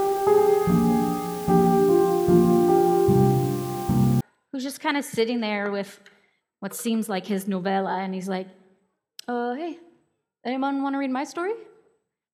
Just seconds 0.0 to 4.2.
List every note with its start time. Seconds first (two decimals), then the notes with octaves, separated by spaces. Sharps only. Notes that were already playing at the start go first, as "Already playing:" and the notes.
Already playing: G4
0.27 G#4
0.67 F3 A#3 D4
1.48 F3 A#3 D4 G4
1.89 F4
2.28 F3 A#3 D4 F4
2.68 G4
3.08 C3 G3 A#3 D4
3.89 C3 G3 A#3 D4